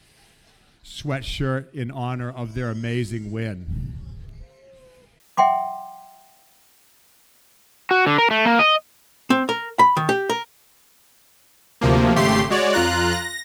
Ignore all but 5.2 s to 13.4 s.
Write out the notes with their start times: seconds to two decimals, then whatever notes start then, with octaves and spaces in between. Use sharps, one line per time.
5.37 E5 F#5 G5 C6 D6
7.91 F#4
8.07 D3
8.18 A#4
8.31 A3
8.46 A#3
8.59 D#5
9.30 C4
9.49 A#4
9.79 B5
9.97 D#3
10.09 G4
10.30 A#4
11.81 D2 C3 F3 A#3
12.16 G#1 C#3 A3 G4 C6 C7
12.50 G#3 F#4 C#5 D5
12.73 F2 F4 A#5 F#6
13.13 A#6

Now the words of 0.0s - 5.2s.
sweatshirt in honor of their amazing win.